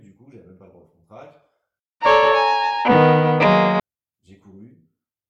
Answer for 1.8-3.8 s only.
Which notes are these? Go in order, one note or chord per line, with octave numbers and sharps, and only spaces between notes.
A4 C#5 D5 A#5
G#5 A#5
D#3 B3
F#3 G#3 A#3